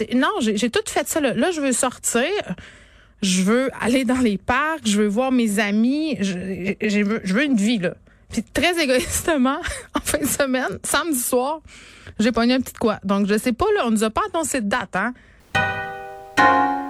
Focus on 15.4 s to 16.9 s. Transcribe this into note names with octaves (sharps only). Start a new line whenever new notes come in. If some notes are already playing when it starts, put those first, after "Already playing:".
G4 B4 D#5
C#4 F4 F#4 A#4 C5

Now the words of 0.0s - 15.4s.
non, j'ai tout fait ça. Là. là, je veux sortir. Je veux aller dans les parcs, je veux voir mes amis, je, je, veux, je veux une vie là. Puis très égoïstement, en fin de semaine, samedi soir, j'ai pogné un petit quoi. Donc je sais pas là, on nous a pas annoncé de date hein,